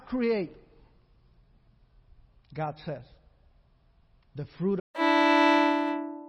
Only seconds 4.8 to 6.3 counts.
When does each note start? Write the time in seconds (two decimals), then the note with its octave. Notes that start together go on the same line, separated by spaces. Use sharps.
4.97 D4 E4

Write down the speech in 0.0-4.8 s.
create, God says, the fruit